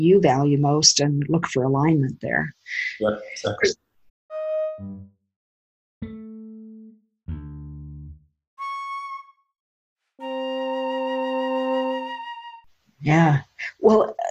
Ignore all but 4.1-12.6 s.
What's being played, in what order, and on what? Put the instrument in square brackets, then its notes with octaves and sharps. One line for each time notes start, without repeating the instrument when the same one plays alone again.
[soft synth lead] D#5
G2
[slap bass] A3
D2
[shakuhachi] C#6
[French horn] C4 [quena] A#5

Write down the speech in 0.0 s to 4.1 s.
you value most and look for alignment there yeah exactly.